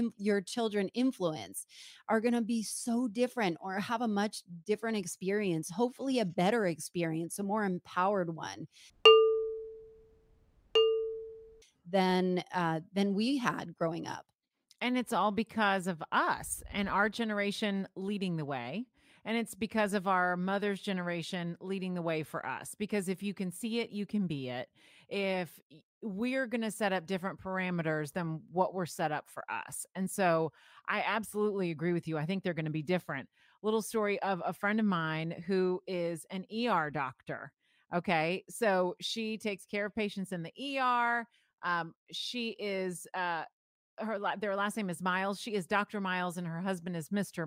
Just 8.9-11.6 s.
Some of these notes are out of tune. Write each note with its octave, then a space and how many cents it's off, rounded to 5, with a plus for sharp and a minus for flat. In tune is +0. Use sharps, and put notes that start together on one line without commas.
A4 +15
A4 +25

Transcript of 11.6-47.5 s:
than uh, than we had growing up. And it's all because of us and our generation leading the way and it's because of our mother's generation leading the way for us. Because if you can see it, you can be it. If we're going to set up different parameters than what were set up for us. And so I absolutely agree with you. I think they're going to be different. Little story of a friend of mine who is an ER doctor. Okay. So she takes care of patients in the ER. Um, she is uh, her their last name is Miles. She is Dr. Miles, and her husband is Mr.